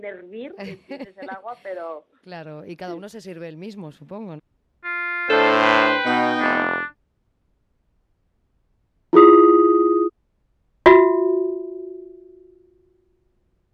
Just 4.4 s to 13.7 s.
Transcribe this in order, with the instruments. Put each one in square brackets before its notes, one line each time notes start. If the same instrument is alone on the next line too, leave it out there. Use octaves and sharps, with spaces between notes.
[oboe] F4
[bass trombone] A2 [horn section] D4 C5 [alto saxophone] A4
[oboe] B4 [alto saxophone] G5
[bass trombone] B2 [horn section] B3 D#4
[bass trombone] F1 [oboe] D4
[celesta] E4 F4 G#4 D#6
[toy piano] F4 F#4 E5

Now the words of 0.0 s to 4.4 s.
hervir, el agua, pero... Claro, y cada uno se sirve el mismo, supongo, ¿no?